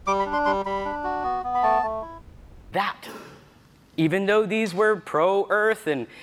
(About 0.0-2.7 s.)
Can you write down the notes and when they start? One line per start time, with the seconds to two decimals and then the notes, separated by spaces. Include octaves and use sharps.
0.07 G3 D6
0.19 B5
0.26 D4
0.33 C6
0.46 G3 C6
0.66 G3 B5
0.85 D4
1.04 F#4
1.24 B3
1.44 B3
1.55 B5
1.63 A3 A5
1.82 A3
2.02 E4